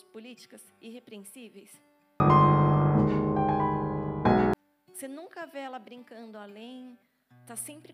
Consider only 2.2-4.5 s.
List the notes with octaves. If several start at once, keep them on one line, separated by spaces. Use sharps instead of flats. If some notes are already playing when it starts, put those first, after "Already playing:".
Already playing: G1 F2 D#3 G#3 G#5 D6 D#6
C6
D#2 D#3 G#3
G5
G#5
B5
B1 B2 G#3 G#5